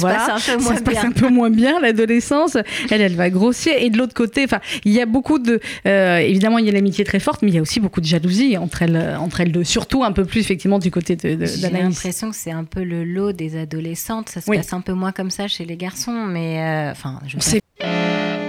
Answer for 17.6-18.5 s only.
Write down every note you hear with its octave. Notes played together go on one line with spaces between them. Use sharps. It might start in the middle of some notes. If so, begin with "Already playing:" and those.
F3 G#3 D4 G#4 D5 E5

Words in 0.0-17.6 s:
se voilà, passe un peu ça moins se passe bien. un peu moins bien l'adolescence. Elle, elle va grossir. Et de l'autre côté, enfin, il y a beaucoup de, évidemment, il y a l'amitié très forte, mais il y a aussi beaucoup de jalousie entre elles, entre elles deux. Surtout un peu plus effectivement du côté de, de- J'ai l'impression que c'est un peu le lot des adolescentes. Ça se Oui. passe un peu moins comme ça chez les garçons, mais euh, enfin, je On vais